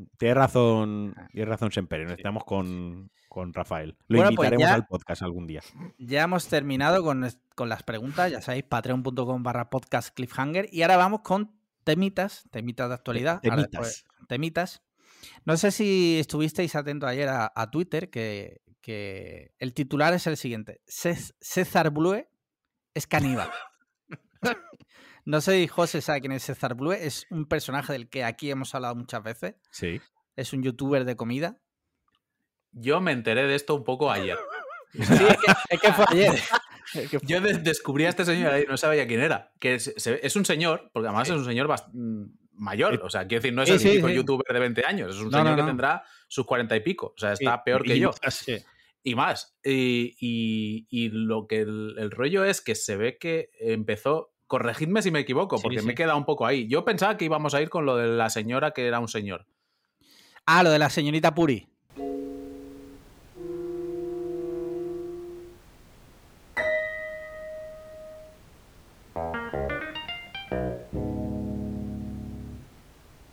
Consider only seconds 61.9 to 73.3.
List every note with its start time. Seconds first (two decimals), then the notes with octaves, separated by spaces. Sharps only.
61.96 C#4 G#4 A4 B4 F5
63.36 E3 F4
66.57 D#5 A#6 B6
69.16 E2
69.34 A#3
69.54 C#2
69.70 D4
69.81 D#4
69.95 A#5
70.08 F5
70.35 G5
70.52 B1
70.93 C#2 G#2 B2